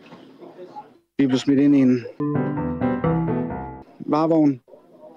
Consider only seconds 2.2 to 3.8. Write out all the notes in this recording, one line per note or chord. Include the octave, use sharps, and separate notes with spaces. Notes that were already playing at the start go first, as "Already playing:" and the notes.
Already playing: D3
B2 G3 C4
E2
B2 G3 C4
C2 E3
B2 A3
C2